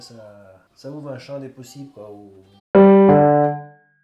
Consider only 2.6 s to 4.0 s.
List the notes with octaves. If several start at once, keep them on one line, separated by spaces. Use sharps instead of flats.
G3
D3